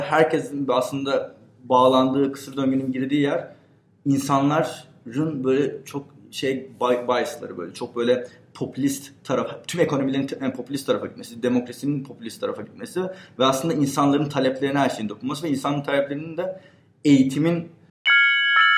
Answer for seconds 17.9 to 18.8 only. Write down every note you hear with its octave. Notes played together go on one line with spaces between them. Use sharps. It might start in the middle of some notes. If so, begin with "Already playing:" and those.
F6 G#6 C#7 F#7
E6 A6 C#7 F#7